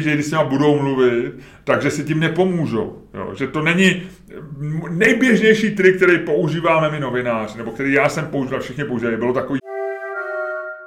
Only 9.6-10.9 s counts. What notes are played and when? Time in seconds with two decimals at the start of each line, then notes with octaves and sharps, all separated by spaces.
9.62 G4 E5
10.14 F#4 D#5 F6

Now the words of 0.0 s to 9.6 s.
že když s nima budou mluvit, takže si tím nepomůžou. Jo? Že to není nejběžnější trik, který používáme my novináři, nebo který já jsem používal, všichni používali, bylo takový